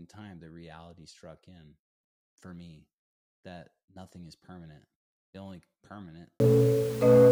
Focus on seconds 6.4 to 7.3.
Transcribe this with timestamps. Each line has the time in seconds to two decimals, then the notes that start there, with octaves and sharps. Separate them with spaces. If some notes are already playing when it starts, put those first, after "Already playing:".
Already playing: B2 A3 C#4 A4 C#5
7.01 B2 A3 C#4 B4 D#5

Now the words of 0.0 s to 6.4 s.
in time, the reality struck in for me that nothing is permanent. The only permanent